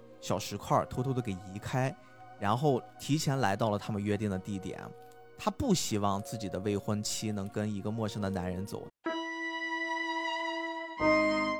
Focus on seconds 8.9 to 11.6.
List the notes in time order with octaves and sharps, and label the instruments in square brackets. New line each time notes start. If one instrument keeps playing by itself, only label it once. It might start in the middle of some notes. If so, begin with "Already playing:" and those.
[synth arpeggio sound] E4 [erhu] B5
[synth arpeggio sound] G#1 [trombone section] D#4 [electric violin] C6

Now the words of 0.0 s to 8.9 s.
小石块偷偷的给移开，然后提前来到了他们约定的地点。他不希望自己的未婚妻能跟一个陌生的男人走。